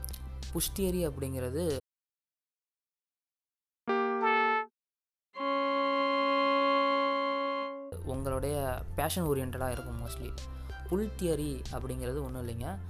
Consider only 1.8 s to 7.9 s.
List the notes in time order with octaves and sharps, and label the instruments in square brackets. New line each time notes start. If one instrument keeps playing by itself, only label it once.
[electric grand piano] A#3 G4
[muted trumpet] A4
[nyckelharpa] C#4 C6